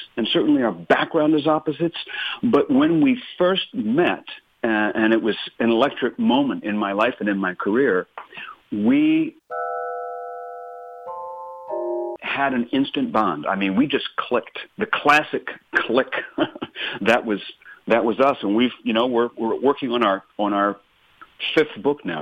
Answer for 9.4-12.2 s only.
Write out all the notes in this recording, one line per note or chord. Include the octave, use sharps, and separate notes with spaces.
B4 D#5 F5 G5 E6 F#6
C5 A5 C6
F4 G4 D5 D#5 G#5 A#5